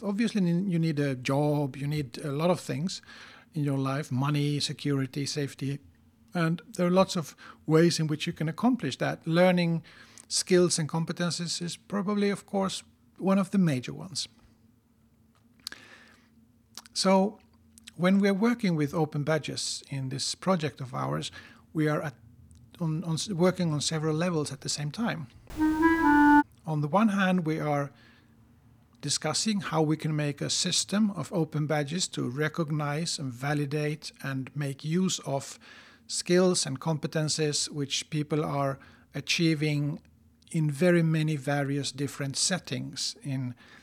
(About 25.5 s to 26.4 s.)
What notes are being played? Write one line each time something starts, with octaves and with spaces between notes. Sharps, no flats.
D#4
E4
D4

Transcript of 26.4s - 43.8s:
On the one hand, we are discussing how we can make a system of open badges to recognize and validate and make use of skills and competences which people are achieving in very many various different settings in